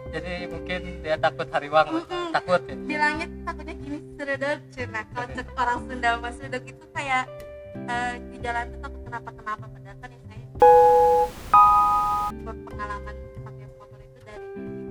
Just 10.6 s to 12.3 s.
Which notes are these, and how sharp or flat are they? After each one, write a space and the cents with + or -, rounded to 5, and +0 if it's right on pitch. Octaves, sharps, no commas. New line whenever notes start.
B4 +0 G#5 +10
G#5 +0 B5 +0 D#6 +0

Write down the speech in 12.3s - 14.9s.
berpengalaman pakai motor itu dari